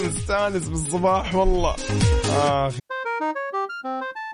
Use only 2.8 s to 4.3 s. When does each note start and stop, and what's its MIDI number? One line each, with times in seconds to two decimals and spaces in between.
2.90 3.03 72
3.05 3.18 70
3.21 3.30 63
3.35 3.49 73
3.53 3.64 67
3.69 3.80 89
3.84 4.00 60
4.01 4.11 72
4.16 4.31 81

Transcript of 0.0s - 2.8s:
مستأنس بالصباح والله. اخ